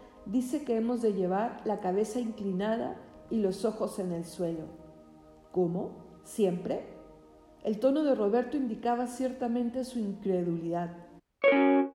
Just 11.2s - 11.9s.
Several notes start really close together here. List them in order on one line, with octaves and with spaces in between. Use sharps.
C#5 A#4 C#4 F#4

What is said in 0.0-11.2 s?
dice que hemos de llevar la cabeza inclinada y los ojos en el suelo. ¿Cómo? ¿Siempre? El tono de Roberto indicaba ciertamente su incredulidad.